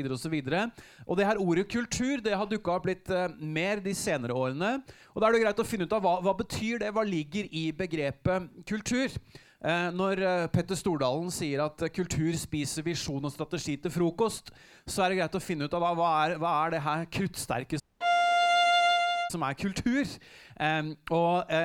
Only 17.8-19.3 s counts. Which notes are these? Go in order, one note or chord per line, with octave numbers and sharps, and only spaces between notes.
F5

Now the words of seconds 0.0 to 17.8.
Og, og, og det her ordet kultur det har dukka opp litt uh, mer de senere årene. Og da er det greit å finne ut av hva, hva betyr det, hva ligger i begrepet kultur. Eh, når eh, Petter Stordalen sier at eh, kultur spiser visjon og strategi til frokost, så er det greit å finne ut av hva er, hva er det her kruttsterke